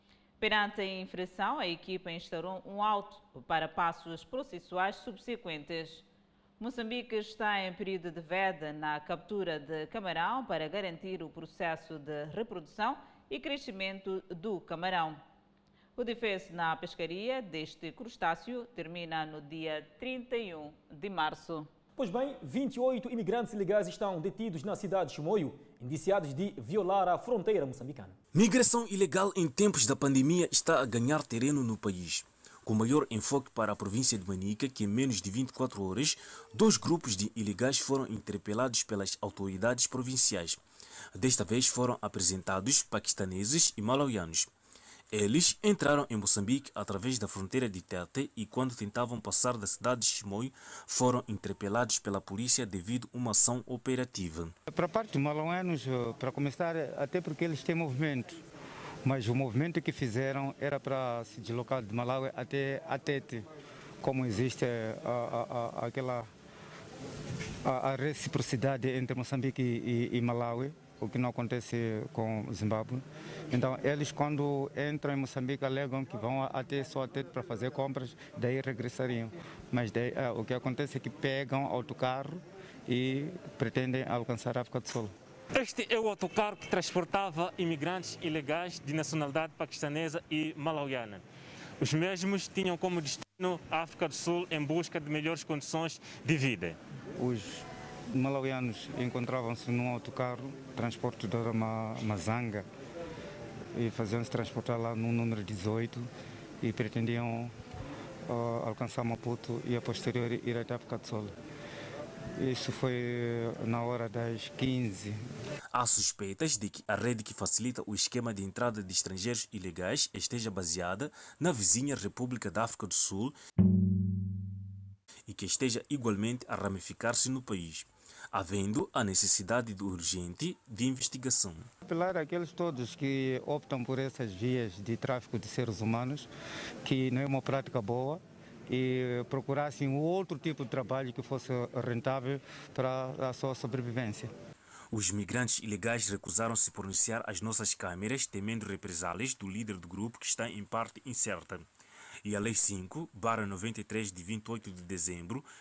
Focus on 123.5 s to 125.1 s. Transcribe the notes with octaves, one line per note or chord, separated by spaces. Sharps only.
G2 F#3 G#3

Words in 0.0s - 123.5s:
Perante a infração, a equipa instaurou um auto para passos processuais subsequentes. Moçambique está em período de veda na captura de camarão para garantir o processo de reprodução e crescimento do camarão. O defeso na pescaria deste crustáceo termina no dia 31 de março. Pois bem, 28 imigrantes ilegais estão detidos na cidade de Chimoio, indiciados de violar a fronteira moçambicana. Migração ilegal em tempos da pandemia está a ganhar terreno no país. Com maior enfoque para a província de Manica, que em menos de 24 horas, dois grupos de ilegais foram interpelados pelas autoridades provinciais. Desta vez foram apresentados paquistaneses e malauianos. Eles entraram em Moçambique através da fronteira de Tete e, quando tentavam passar da cidade de Chimoio, foram interpelados pela polícia devido a uma ação operativa. Para a parte dos malauanos, para começar, até porque eles têm movimento, mas o movimento que fizeram era para se deslocar de Malawi até a Tete, como existe a, a, a, aquela a, reciprocidade entre Moçambique e, e Malawi o que não acontece com Zimbábue. Então, eles quando entram em Moçambique alegam que vão até só até para fazer compras, daí regressariam. Mas daí, é, o que acontece é que pegam autocarro e pretendem alcançar a África do Sul. Este é o autocarro que transportava imigrantes ilegais de nacionalidade paquistanesa e malauiana. Os mesmos tinham como destino No África do Sul em busca de melhores condições de vida. Os malauianos encontravam-se num autocarro, transporte de Mazanga, e faziam-se transportar lá no número 18 e pretendiam uh, alcançar Maputo e a posteriori ir até África do Sul. Isso foi na hora das 15. Há suspeitas de que a rede que facilita o esquema de entrada de estrangeiros ilegais esteja baseada na vizinha República da África do Sul